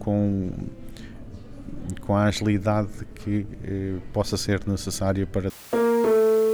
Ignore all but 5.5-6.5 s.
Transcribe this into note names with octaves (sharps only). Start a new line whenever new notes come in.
A#3
A3